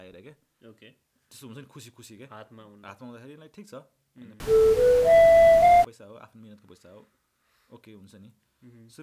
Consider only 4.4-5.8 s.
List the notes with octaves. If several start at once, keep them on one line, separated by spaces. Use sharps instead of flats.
A4
B4
E5
F5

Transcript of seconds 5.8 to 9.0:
पैसा हो आफ्नो मिहिनेतको पैसा हो। ओके हुन्छ नि. So